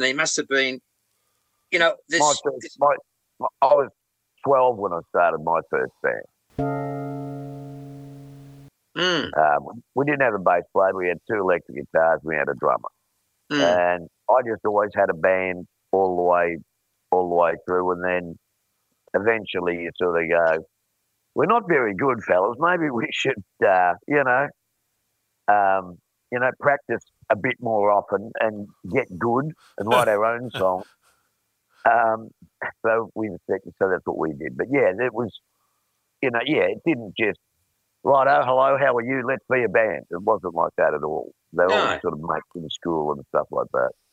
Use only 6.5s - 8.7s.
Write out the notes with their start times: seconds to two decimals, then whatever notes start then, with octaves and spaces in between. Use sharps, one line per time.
6.58 C#3 C#4 A4 D#5 F5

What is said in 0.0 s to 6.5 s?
There must have been, you know, this. my first, my, I was 12 when I started my first band.